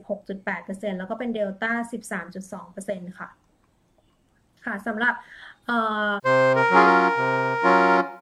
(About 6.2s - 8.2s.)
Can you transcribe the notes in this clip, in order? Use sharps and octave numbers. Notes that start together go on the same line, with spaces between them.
C3 C5
A#4
F#3 C#4 F4 G#4
A#4
C3
F#3 C#4 F4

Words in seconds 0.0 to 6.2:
86.8%แล้วก็เป็นเดลต้า 13.2%ค่ะ ค่ะสำหรับ